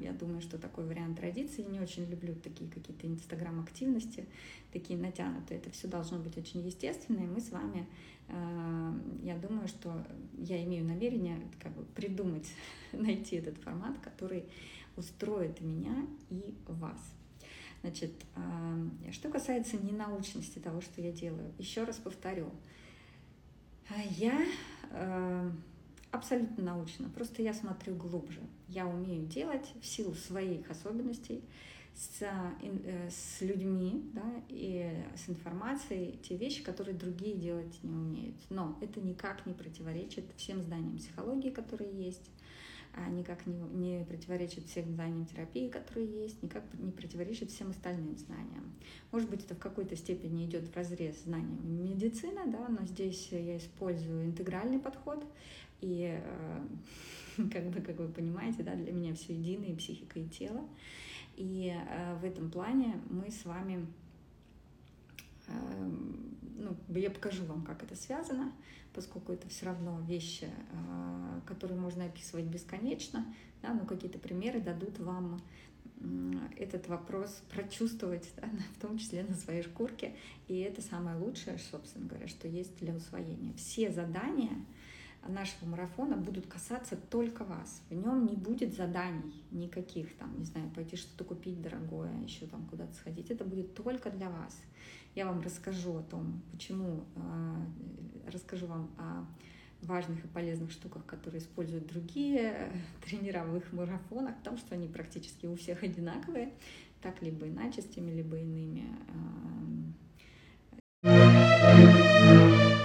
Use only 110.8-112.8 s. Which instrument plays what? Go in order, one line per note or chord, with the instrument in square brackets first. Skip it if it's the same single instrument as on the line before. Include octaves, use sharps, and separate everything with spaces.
[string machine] A#2 F3 D#5
E5
A2 F3 D#5
D#5
A2 E3
D5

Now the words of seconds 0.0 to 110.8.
Я думаю, что такой вариант традиции. Не очень люблю такие какие-то инстаграм-активности, такие натянутые. Это все должно быть очень естественно. И мы с вами, а, я думаю, что я имею намерение как бы придумать, найти этот формат, который устроит меня и вас. Значит, а, что касается ненаучности того, что я делаю, еще раз повторю. Я абсолютно научно. Просто я смотрю глубже. Я умею делать в силу своих особенностей с, э, с людьми да, и с информацией те вещи, которые другие делать не умеют. Но это никак не противоречит всем знаниям психологии, которые есть, а никак не, не противоречит всем знаниям терапии, которые есть, никак не противоречит всем остальным знаниям. Может быть, это в какой-то степени идет в разрез с знаниями медицины, да, но здесь я использую интегральный подход, и э, как бы, как вы понимаете, да, для меня все едино, и психика, и тело. И э, в этом плане мы с вами ну, я покажу вам, как это связано, поскольку это все равно вещи, э, которые можно описывать бесконечно, да, но какие-то примеры дадут вам этот вопрос прочувствовать, да, в том числе на своей шкурке. И это самое лучшее, собственно говоря, что есть для усвоения. Все задания, нашего марафона будут касаться только вас. В нем не будет заданий никаких, там, не знаю, пойти что-то купить дорогое, еще там куда-то сходить. Это будет только для вас. Я вам расскажу о том, почему, э, расскажу вам о важных и полезных штуках, которые используют другие тренера в их марафонах, о том, что они практически у всех одинаковые, так либо иначе, с теми либо иными э,